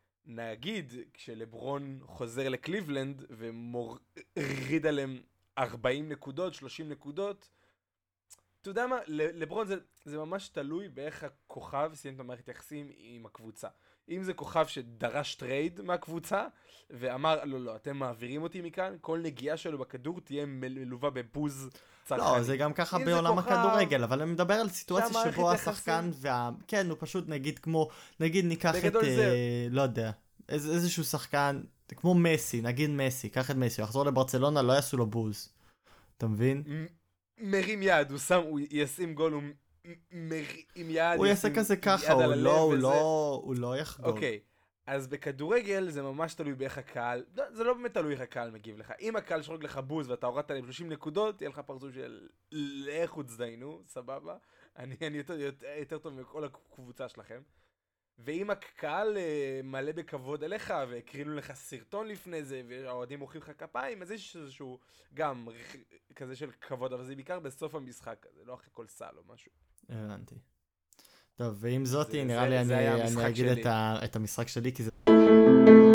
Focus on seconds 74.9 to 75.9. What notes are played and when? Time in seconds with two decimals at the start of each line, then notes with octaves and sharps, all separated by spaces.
75.07 A3 E4
75.27 A3
75.46 C3
75.67 A3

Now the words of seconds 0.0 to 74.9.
נגיד, כשלברון חוזר לקליבלנד ומוריד עליהם 40 נקודות, 30 נקודות, אתה יודע מה, לברון זה, זה ממש תלוי באיך הכוכב סיים את המערכת יחסים עם הקבוצה. אם זה כוכב שדרש trade מהקבוצה, ואמר, לא, לא, אתם מעבירים אותי מכאן, כל נגיעה שלו בכדור תהיה מלווה בבוז צרכני. לא, זה גם ככה בעולם כוכב... הכדורגל, אבל אני מדבר על סיטואציה שבו השחקן וה... כן, הוא פשוט נגיד כמו, נגיד ניקח את, זה... אה, לא יודע, איז, איזשהו שחקן, כמו מסי, נגיד מסי, קח את מסי, הוא יחזור לברצלונה, לא יעשו לו בוז. אתה מבין? מרים יד, הוא שם, הוא ישים גול, הוא מרים יד. הוא יעשה כזה ככה, הוא לא, הוא לא, הוא לא יחגוג. אוקיי, אז בכדורגל זה ממש תלוי באיך הקהל, לא, זה לא באמת תלוי איך הקהל מגיב לך. אם הקהל שורק לך בוז ואתה הורדת להם 30 נקודות, יהיה לך פרצוף של לכו תזדיינו, סבבה? אני, אני יותר, יותר, יותר טוב מכל הקבוצה שלכם. ואם הקהל אה, מלא בכבוד אליך, והקרינו לך סרטון לפני זה, והאוהדים מוחאים לך כפיים, אז יש איזשהו גם כזה של כבוד, אבל זה בעיקר בסוף המשחק, זה לא אחרי כל סל או משהו. הבנתי. טוב, ועם זאתי, נראה לי אני, אני אגיד את, ה, את המשחק שלי, כי זה